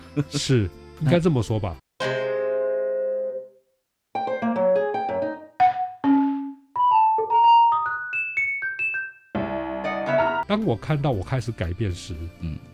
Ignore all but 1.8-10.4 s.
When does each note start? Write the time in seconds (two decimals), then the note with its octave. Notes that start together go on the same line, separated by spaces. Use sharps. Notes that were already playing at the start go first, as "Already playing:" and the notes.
2.00 C3 G3 G#3 C5
4.15 G5
4.27 C5
4.42 A#3
4.56 F#3
4.76 G#4
4.94 G5
5.09 F#2
5.22 D#4
5.60 F#5
6.04 C#4
6.76 B5
6.91 A5
7.18 A4
7.30 A#5
7.44 A#5
7.72 D#6
7.86 F#6
8.13 E7
8.37 C#7
8.62 G6
8.79 E7
8.94 G6
9.35 C2
9.84 D5 D#5 F#5
10.06 C#3 B3 E5
10.18 A#5 F6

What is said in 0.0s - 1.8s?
是应该这么说吧？